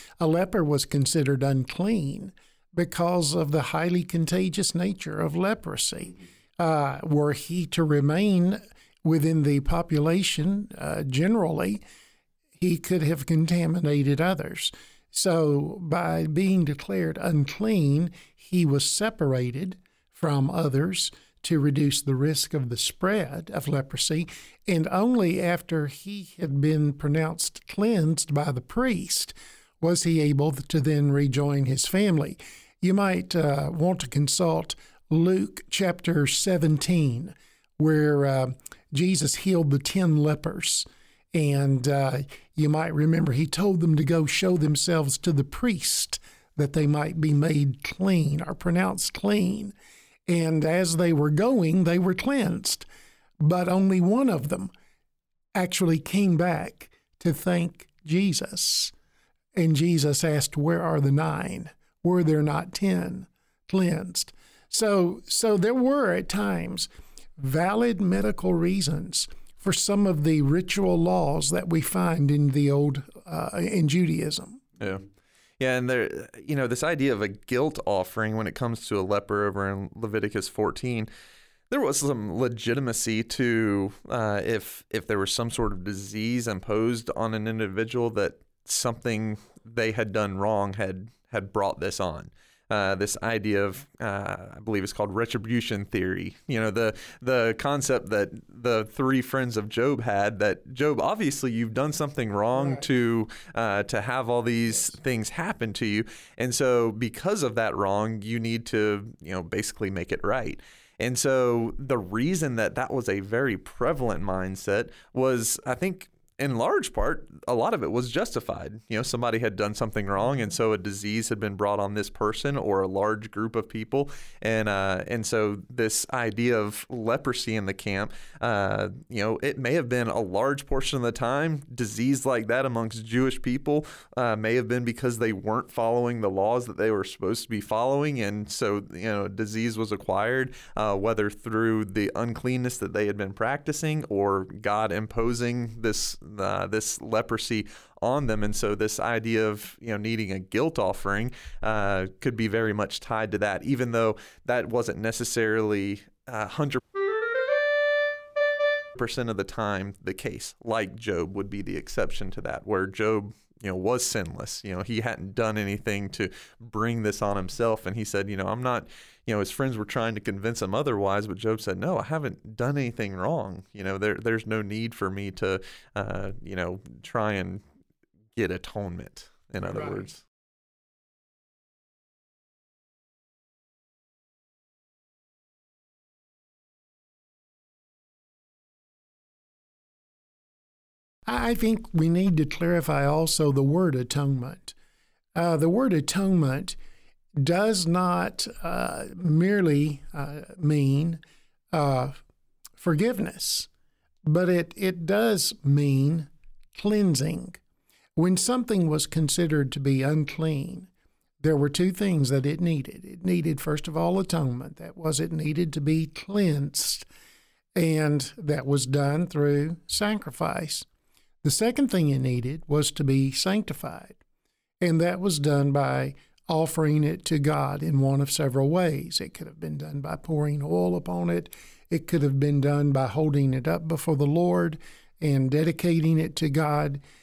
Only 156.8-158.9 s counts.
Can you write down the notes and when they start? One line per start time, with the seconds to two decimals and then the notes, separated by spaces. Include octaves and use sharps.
156.95 G4
157.08 A4
157.21 A#4
157.34 C5
157.48 D5
158.36 D5
158.59 D5